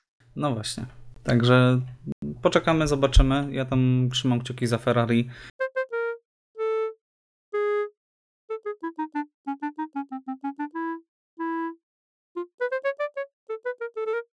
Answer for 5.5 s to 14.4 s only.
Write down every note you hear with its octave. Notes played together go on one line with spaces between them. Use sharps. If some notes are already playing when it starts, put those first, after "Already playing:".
C5
C5
A#4
A4
G#4
A4
G#4
E4
D#4
D4
C#4
D4
D#4
C#4
C4
C4
C#4
D4
E4
E4
F4
B4
C5
C#5
D5
C#5
A4
B4
A#4
A4
A4
A#4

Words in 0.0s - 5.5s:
No właśnie. Także poczekamy, zobaczymy. Ja tam trzymam kciuki za Ferrari.